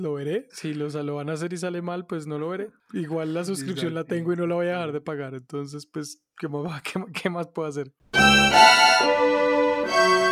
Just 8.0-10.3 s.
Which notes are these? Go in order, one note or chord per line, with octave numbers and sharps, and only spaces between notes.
C#2 G5 E6
E5 F#5 A5 B5 F6
D4 B4
F#3 E5 C#6 G6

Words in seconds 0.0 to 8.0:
lo veré. Si lo, lo van a hacer y sale mal, pues no lo veré. Igual la suscripción la tengo y no la voy a dejar de pagar. Entonces, pues, ¿qué más, qué, qué más puedo hacer?